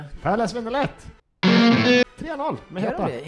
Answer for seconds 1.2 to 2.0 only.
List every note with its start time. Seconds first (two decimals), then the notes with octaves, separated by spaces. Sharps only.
1.44 F#3 A#3
1.57 A#3
1.72 A2 C3
1.85 B3